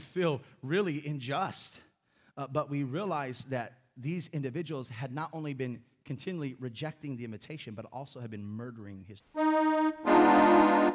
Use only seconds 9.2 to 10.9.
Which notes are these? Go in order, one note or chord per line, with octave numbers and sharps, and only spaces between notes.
D#4
G#3 B3 D4 D#4 F4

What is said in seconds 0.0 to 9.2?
feel really unjust. Uh, but we realize that these individuals had not only been continually rejecting the invitation, but also had been murdering his